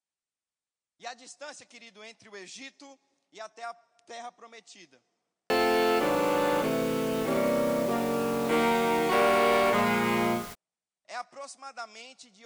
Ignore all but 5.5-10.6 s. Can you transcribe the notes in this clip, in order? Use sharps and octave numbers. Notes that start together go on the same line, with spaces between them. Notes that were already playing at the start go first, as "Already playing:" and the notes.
Already playing: A3 C4 F4 A4
G#2 D#3 F#3 B3 D4
C3 E3 A3
C3 E3 G3 A#3 C#4
C#3 F#3 A#3 D4
D#3 F#3 A#3 D#4
G3 A#3 D4 F#4 A#4
A#2 F3 G#3